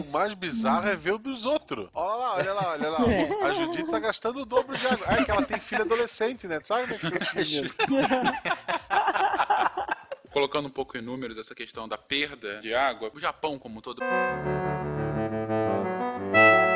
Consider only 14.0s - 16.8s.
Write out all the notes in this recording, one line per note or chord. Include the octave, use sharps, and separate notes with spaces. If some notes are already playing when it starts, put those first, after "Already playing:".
Already playing: B3 C5
F#3
D2
F#3
D2
D2
A2
A2
A2
A2
G2
F#3
B3
G2
A2 E5
F#3